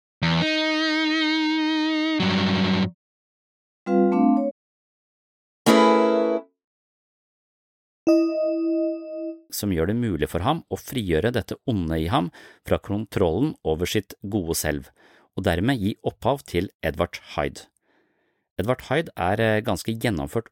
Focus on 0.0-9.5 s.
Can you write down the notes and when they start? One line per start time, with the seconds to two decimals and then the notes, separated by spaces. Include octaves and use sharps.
0.22 E2
0.42 D#4
2.20 G2 F#3
3.86 G3 C4 F4 B4 F5
4.12 A3 C4 D4 F5
4.37 C#5
5.66 A3 C#4 E4 G#4 A#4 B4
8.07 E4 D#5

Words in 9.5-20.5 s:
som gjør det mulig for ham å frigjøre dette onde i ham fra kontrollen over sitt gode selv, og dermed gi opphav til Edvard Hyde. Edvard Hyde er eh, ganske gjennomført